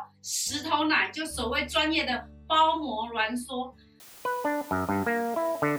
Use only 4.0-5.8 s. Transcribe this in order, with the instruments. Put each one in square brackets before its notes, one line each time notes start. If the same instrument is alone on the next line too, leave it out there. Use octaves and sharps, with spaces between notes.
[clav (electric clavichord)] B4
D4
F#2
G2
A#3
E4
D3